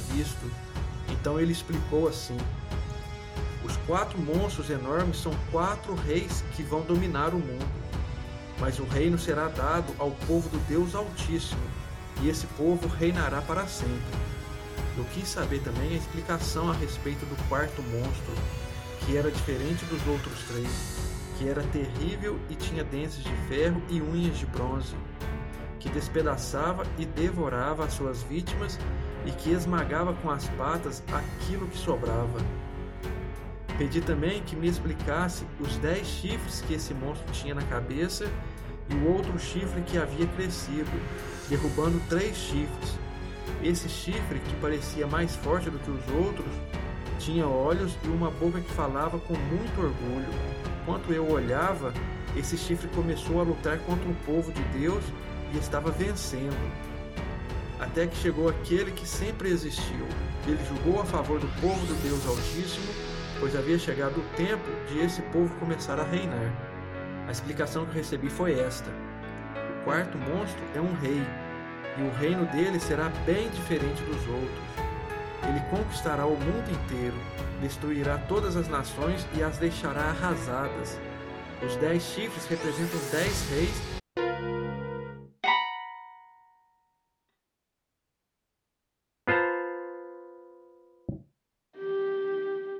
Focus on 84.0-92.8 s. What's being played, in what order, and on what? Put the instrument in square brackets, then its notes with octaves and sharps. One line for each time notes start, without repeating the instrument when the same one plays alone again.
[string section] C#2 [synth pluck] F4 [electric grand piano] A#4 B4
[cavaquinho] F#5 A#5 B5
[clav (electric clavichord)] B3 F4 C5 A5 A#5
[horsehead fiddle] G4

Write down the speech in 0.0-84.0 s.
visto. Então ele explicou assim: Os quatro monstros enormes são quatro reis que vão dominar o mundo. Mas o reino será dado ao povo do Deus Altíssimo, e esse povo reinará para sempre. Eu quis saber também a explicação a respeito do quarto monstro, que era diferente dos outros três que era terrível e tinha dentes de ferro e unhas de bronze, que despedaçava e devorava as suas vítimas e que esmagava com as patas aquilo que sobrava. Pedi também que me explicasse os dez chifres que esse monstro tinha na cabeça e o outro chifre que havia crescido, derrubando três chifres. Esse chifre, que parecia mais forte do que os outros, tinha olhos e uma boca que falava com muito orgulho. Enquanto eu olhava, esse chifre começou a lutar contra o povo de Deus e estava vencendo. Até que chegou aquele que sempre existiu. Ele julgou a favor do povo do Deus Altíssimo, pois havia chegado o tempo de esse povo começar a reinar. A explicação que recebi foi esta: o quarto monstro é um rei, e o reino dele será bem diferente dos outros. Ele conquistará o mundo inteiro, destruirá todas as nações e as deixará arrasadas. Os dez chifres representam dez reis